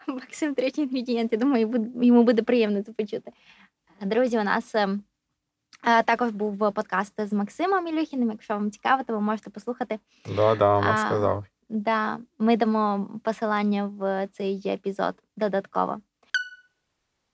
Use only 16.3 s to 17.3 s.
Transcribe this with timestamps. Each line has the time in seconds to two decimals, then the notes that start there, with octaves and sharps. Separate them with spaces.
16.34 F#6